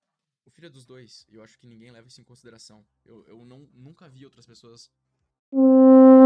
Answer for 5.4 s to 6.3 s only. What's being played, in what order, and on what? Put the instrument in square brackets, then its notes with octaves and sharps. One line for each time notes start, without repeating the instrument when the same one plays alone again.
[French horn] C4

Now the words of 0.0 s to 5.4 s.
o filho é dos dois, e eu acho que ninguém leva isso em consideração. Eu, eu não, nunca vi outras pessoas